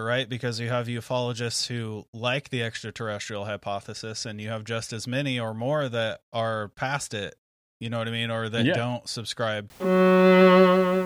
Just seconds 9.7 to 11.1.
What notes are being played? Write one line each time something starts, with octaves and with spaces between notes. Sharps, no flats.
F#3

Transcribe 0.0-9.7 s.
right? Because you have ufologists who like the extraterrestrial hypothesis, and you have just as many or more that are past it. You know what I mean, or that Yeah. don't subscribe